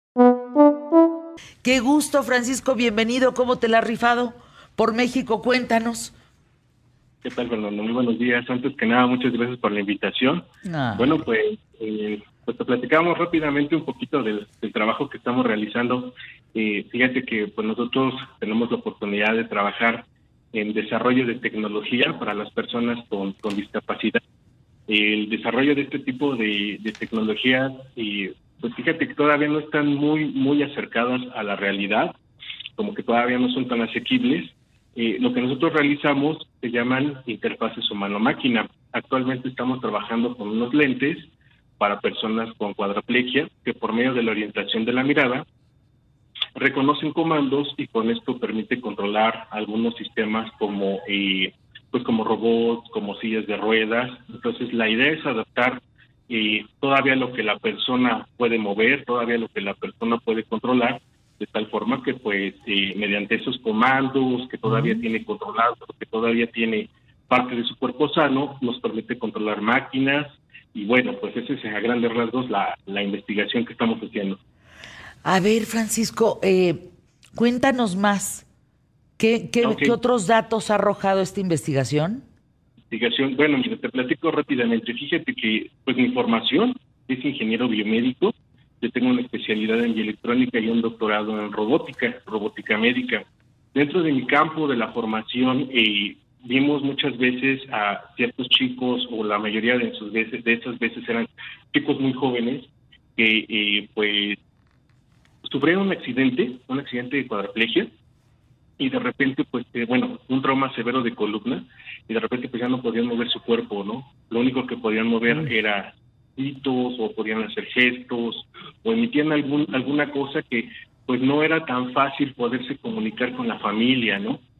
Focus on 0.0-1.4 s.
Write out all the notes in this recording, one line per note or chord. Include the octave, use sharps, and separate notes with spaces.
B3
D4
E4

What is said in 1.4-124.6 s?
Qué gusto, Francisco, bienvenido. ¿Cómo te la has rifado? Por México, cuéntanos. ¿Qué tal, Fernando? Muy buenos días. Antes que nada, muchas gracias por la invitación. Ah. Bueno, pues, eh, pues te platicamos rápidamente un poquito del, del trabajo que estamos realizando. Eh, fíjate que pues nosotros tenemos la oportunidad de trabajar en desarrollo de tecnología para las personas con, con discapacidad. El desarrollo de este tipo de, de tecnologías, eh, pues fíjate que todavía no están muy, muy acercadas a la realidad, como que todavía no son tan asequibles. Eh, lo que nosotros realizamos se llaman interfaces humano-máquina. Actualmente estamos trabajando con unos lentes para personas con cuadraplegia que por medio de la orientación de la mirada reconocen comandos y con esto permite controlar algunos sistemas como eh, pues como robots, como sillas de ruedas. Entonces la idea es adaptar eh, todavía lo que la persona puede mover, todavía lo que la persona puede controlar, de tal forma que pues eh, mediante esos comandos que todavía tiene controlado, que todavía tiene parte de su cuerpo sano, nos permite controlar máquinas y bueno, pues esa es a grandes rasgos la, la investigación que estamos haciendo. A ver, Francisco, eh, cuéntanos más. ¿Qué, qué otros datos ha arrojado esta investigación? investigación. Bueno, mira, te platico rápidamente. Fíjate que, pues, mi formación es ingeniero biomédico. Yo tengo una especialidad en bioelectrónica y un doctorado en robótica, robótica médica. Dentro de mi campo de la formación, eh, vimos muchas veces a ciertos chicos, o la mayoría de, sus veces, de esas veces eran chicos muy jóvenes, que, eh, pues, sufrieron un accidente, un accidente de cuadraplegia, y de repente, pues, eh, bueno, un trauma severo de columna, y de repente pues ya no podían mover su cuerpo, ¿no? Lo único que podían mover era o podían hacer gestos o emitían algún, alguna cosa que pues no era tan fácil poderse comunicar con la familia, ¿no?